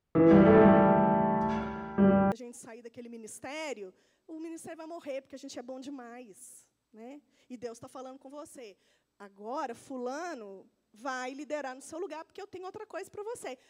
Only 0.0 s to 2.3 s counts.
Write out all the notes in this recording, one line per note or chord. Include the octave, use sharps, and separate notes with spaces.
E3
G3
A3
G3
G3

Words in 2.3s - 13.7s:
a gente sair daquele ministério, o ministério vai morrer, porque a gente é bom demais. Né? E Deus está falando com você. Agora, fulano vai liderar no seu lugar, porque eu tenho outra coisa para você.